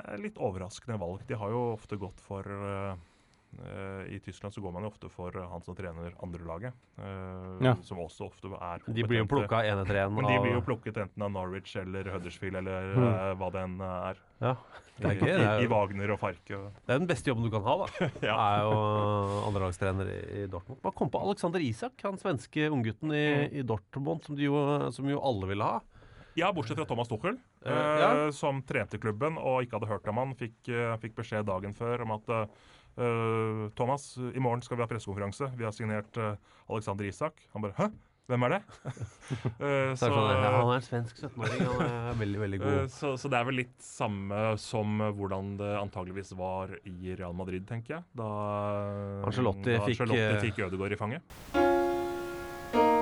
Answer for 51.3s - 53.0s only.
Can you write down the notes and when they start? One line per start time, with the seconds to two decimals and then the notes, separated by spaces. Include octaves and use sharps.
51.54 C#4 F4
52.73 A#3 D#4